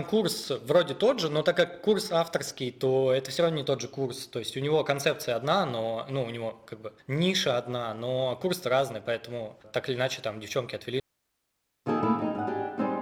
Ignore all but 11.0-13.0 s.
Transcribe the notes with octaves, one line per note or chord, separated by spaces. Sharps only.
F2 D#3 A#3 G#4 A4
A3 A#3 E4 G#4 A4
F2 D#4
G#2 F#5
D4 G4 G#4
G3 G#3 C4 D#4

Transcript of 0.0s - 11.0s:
курс вроде тот же, но так как курс авторский, то это все равно не тот же курс. То есть у него концепция одна, но, ну, у него как бы ниша одна, но курс разный, поэтому так или иначе там девчонки отвели,